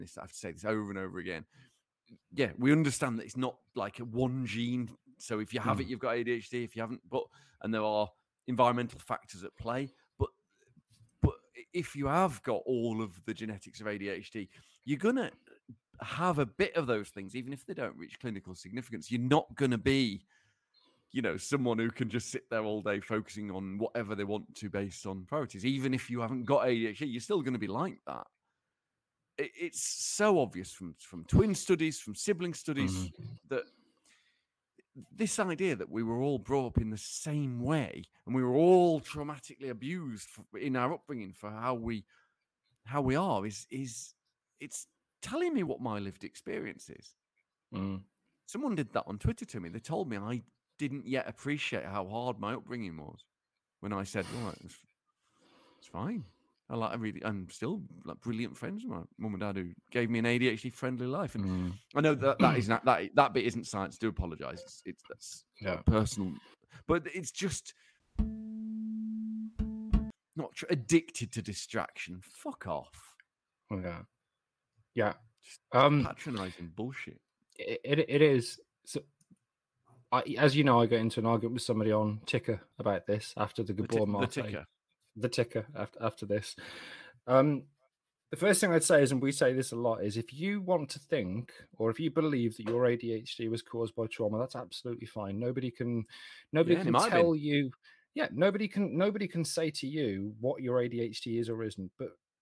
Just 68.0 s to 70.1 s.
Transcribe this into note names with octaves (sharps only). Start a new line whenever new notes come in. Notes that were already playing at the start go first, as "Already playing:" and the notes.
A3
A3
A3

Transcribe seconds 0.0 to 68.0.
This I have to say this over and over again. Yeah, we understand that it's not like a one gene. So if you have it, hmm. you've got ADHD. If you haven't, but and there are environmental factors at play. But but if you have got all of the genetics of ADHD, you're gonna have a bit of those things, even if they don't reach clinical significance, you're not going to be, you know, someone who can just sit there all day focusing on whatever they want to based on priorities. Even if you haven't got ADHD, you're still going to be like that. It, it's so obvious from from twin studies, from sibling studies that this idea that we were all brought up in the same way and we were all traumatically abused in our upbringing for how we how we are is is it's telling me what my lived experience is Mm. someone did that on twitter to me they told me i didn't yet appreciate how hard my upbringing was when i said well it's, it's fine i like i really i'm still like brilliant friends with my mum and dad who gave me an adhd friendly life and Mm. I know that that is not that that bit isn't science. Do apologise. It's, it's that's Yeah. personal, but it's just